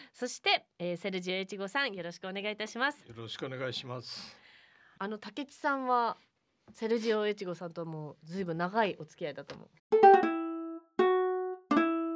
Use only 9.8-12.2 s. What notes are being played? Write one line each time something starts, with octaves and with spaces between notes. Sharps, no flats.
A4
G4
F#4
E4
F#4
D4
E4